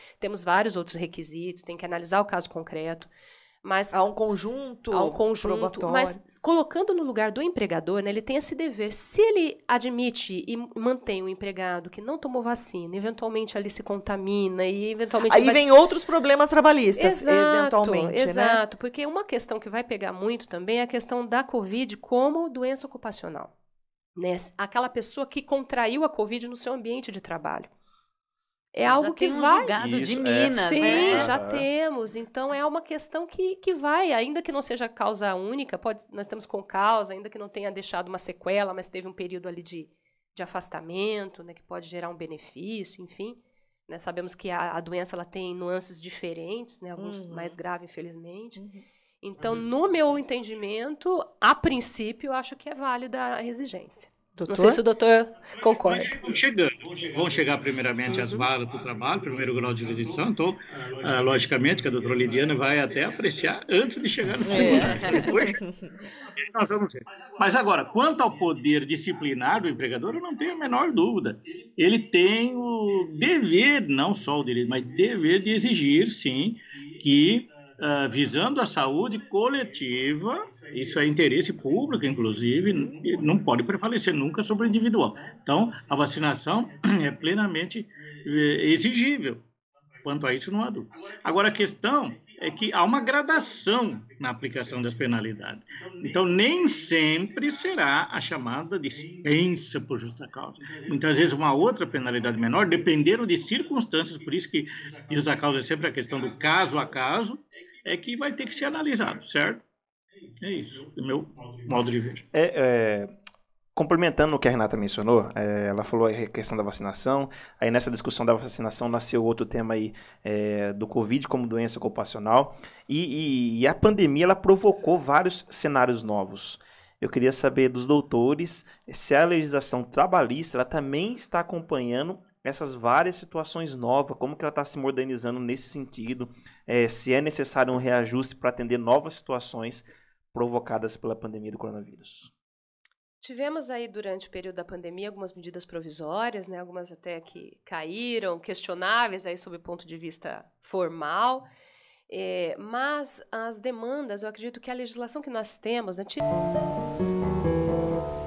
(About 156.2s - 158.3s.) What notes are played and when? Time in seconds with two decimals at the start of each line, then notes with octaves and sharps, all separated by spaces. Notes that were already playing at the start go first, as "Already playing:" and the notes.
Already playing: D3 E5
156.31 F3
156.54 D3 D#5
156.77 A#3
156.99 F#3
157.22 D#2
157.44 E3
157.67 D2
157.91 D2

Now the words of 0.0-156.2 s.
Temos vários outros requisitos, tem que analisar o caso concreto. Mas há um conjunto, há um conjunto, mas colocando no lugar do empregador, né, ele tem esse dever. Se ele admite e mantém o empregado que não tomou vacina, eventualmente ali se contamina e eventualmente aí vai... vem outros problemas trabalhistas, exato, eventualmente, né? exato, né? porque uma questão que vai pegar muito também é a questão da COVID como doença ocupacional, né? Aquela pessoa que contraiu a COVID no seu ambiente de trabalho. É já algo que um vai. Julgado Isso, de é. Minas, Sim, né? já temos. Então é uma questão que, que vai, ainda que não seja causa única, pode, nós estamos com causa, ainda que não tenha deixado uma sequela, mas teve um período ali de, de afastamento, né, que pode gerar um benefício, enfim. Né, sabemos que a, a doença ela tem nuances diferentes, né, alguns uhum. mais graves, infelizmente. Uhum. Então, uhum. no meu entendimento, a princípio, eu acho que é válida a exigência. Doutor? Não sei se o doutor concorda. Vão chegando. Vão chegar primeiramente as varas do trabalho, primeiro grau de jurisdição. Então, ah, logicamente, que a doutora Lidiana vai até apreciar antes de chegar no segundo. É. Depois, nós vamos ver. Mas agora, quanto ao poder disciplinar do empregador, eu não tenho a menor dúvida. Ele tem o dever, não só o direito, mas dever de exigir, sim, que uh, visando a saúde coletiva, isso é interesse público, inclusive, não pode prevalecer nunca sobre o individual. Então, a vacinação é plenamente eh, exigível. Quanto a isso, não há dúvida. Agora, a questão é que há uma gradação na aplicação das penalidades. Então, nem sempre será a chamada dispensa por justa causa. Muitas vezes, uma outra penalidade menor, dependendo de circunstâncias, por isso que justa causa é sempre a questão do caso a caso, é que vai ter que ser analisado, certo? É isso, meu modo de ver. É, é, complementando o que a Renata mencionou, é, ela falou a questão da vacinação, aí nessa discussão da vacinação nasceu outro tema aí é, do Covid como doença ocupacional, e, e, e, a pandemia ela provocou vários cenários novos. Eu queria saber dos doutores se a legislação trabalhista ela também está acompanhando essas várias situações novas, como que ela está se modernizando nesse sentido, é, se é necessário um reajuste para atender novas situações provocadas pela pandemia do coronavírus. Tivemos aí durante o período da pandemia algumas medidas provisórias, né, algumas até que caíram, questionáveis aí sob o ponto de vista formal. É, mas as demandas, eu acredito que a legislação que nós temos, né,